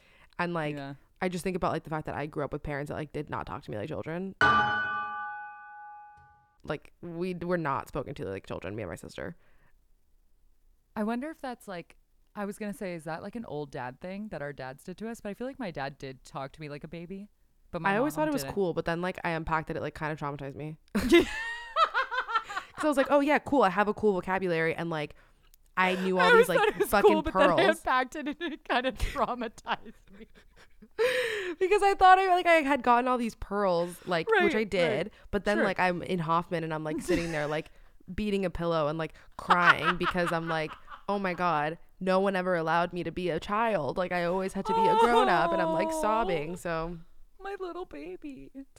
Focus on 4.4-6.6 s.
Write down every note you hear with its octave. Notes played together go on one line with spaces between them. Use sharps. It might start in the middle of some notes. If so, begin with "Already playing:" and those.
G#5 D6 F#6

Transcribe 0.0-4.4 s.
And like, Yeah. I just think about like the fact that I grew up with parents that like did not talk to me like children.